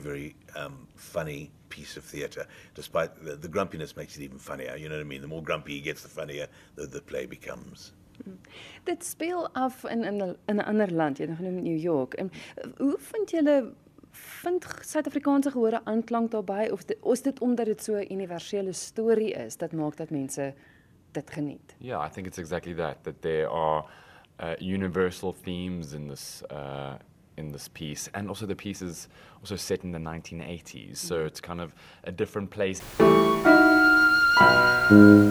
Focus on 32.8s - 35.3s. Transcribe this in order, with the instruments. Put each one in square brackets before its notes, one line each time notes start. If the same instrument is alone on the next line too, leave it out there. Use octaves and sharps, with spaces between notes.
[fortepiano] E3 G3 A3 [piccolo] C#6
[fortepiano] D#4 E4 F#4 [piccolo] F6
[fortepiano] B1 B5
[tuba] G#2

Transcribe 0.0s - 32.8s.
very um, funny piece of theatre. Despite the, the, grumpiness makes it even funnier. You know what I mean? The more grumpy he gets, the funnier the, the play becomes. Mm. Dit speel af in in 'n in 'n ander land, jy genoem New York. En hoe vind julle vind Suid-Afrikaanse gehore aanklank daarbey of dit, is dit omdat dit so 'n universele storie is dat maak dat mense dit geniet? Yeah, I think it's exactly that that there are uh, universal themes in this uh in this piece, and also the piece is also set in the 1980s, mm-hmm. so it's kind of a different place